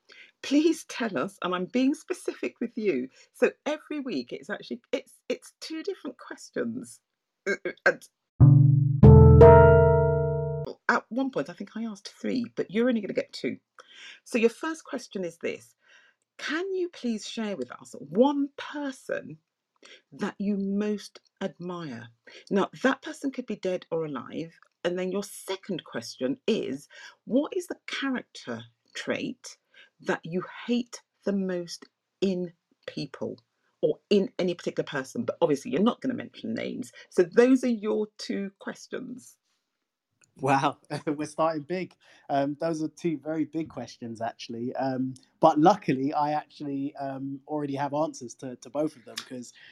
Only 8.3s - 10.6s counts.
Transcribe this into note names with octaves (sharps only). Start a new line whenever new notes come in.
B2 D3
E2 B2 D3 G#3 A4
A#4 E5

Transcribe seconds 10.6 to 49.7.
at one point I think I asked three, but you're only going to get two. So your first question is this: Can you please share with us one person that you most admire? Now, that person could be dead or alive. And then your second question is what is the character trait that you hate the most in people or in any particular person? But obviously, you're not going to mention names. So, those are your two questions. Wow, we're starting big. Um, those are two very big questions, actually. Um, but luckily, I actually um, already have answers to, to both of them because